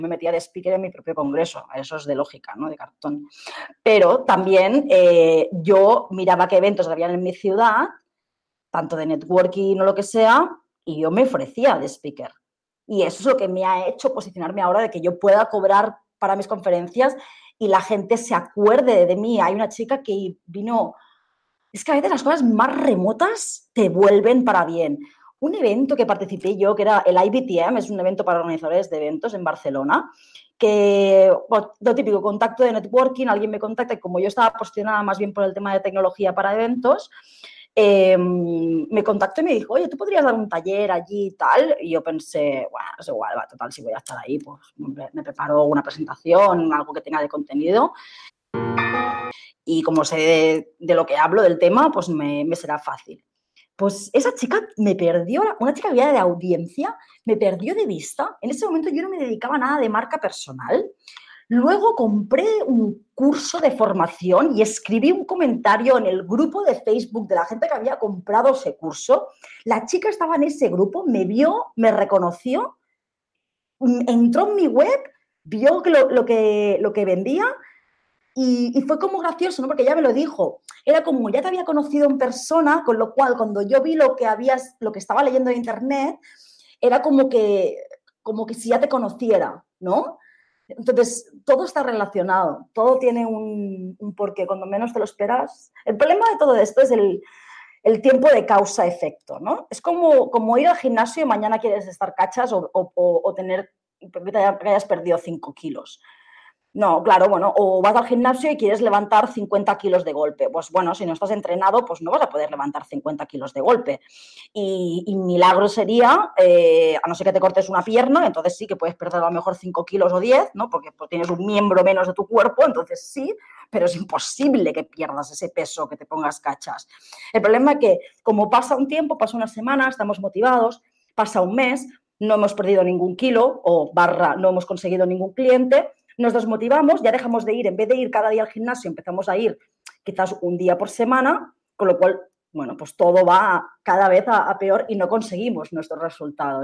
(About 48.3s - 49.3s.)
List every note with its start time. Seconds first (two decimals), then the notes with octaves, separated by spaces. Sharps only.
48.54 G2 A#2
48.77 D6 A6 A#6 C7 D7 D#7
48.93 B3 G#5 D#6 A#6
49.11 D#6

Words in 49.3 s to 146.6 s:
y como sé de, lo que hablo del tema, pues me, será fácil. Pues esa chica me perdió, una chica que había de audiencia, me perdió de vista. En ese momento yo no me dedicaba a nada de marca personal. Luego compré un curso de formación y escribí un comentario en el grupo de Facebook de la gente que había comprado ese curso. La chica estaba en ese grupo, me vio, me reconoció, entró en mi web, vio lo, que, lo que vendía y, fue como gracioso, ¿no? Porque ella me lo dijo. Era como, ya te había conocido en persona, con lo cual cuando yo vi lo que habías, lo que estaba leyendo en internet, era como que, como que si ya te conociera, ¿no? Entonces, todo está relacionado, todo tiene un, un porqué, cuando menos te lo esperas. El problema de todo esto es el, el tiempo de causa-efecto, ¿no? Es como, como ir al gimnasio y mañana quieres estar cachas o, o, o tener, que hayas perdido 5 kilos. No, claro, bueno, o vas al gimnasio y quieres levantar 50 kilos de golpe. Pues bueno, si no estás entrenado, pues no vas a poder levantar 50 kilos de golpe. Y, milagro sería, eh, a no ser que te cortes una pierna, entonces sí que puedes perder a lo mejor 5 kilos o 10, ¿no? Porque pues, tienes un miembro menos de tu cuerpo, entonces sí, pero es imposible que pierdas ese peso, que te pongas cachas. El problema es que como pasa un tiempo, pasa una semana, estamos motivados, pasa un mes, no hemos perdido ningún kilo o barra, no hemos conseguido ningún cliente nos desmotivamos, ya dejamos de ir, en vez de ir cada día al gimnasio, empezamos a ir quizás un día por semana, con lo cual, bueno, pues todo va cada vez a, peor y no conseguimos nuestro resultado.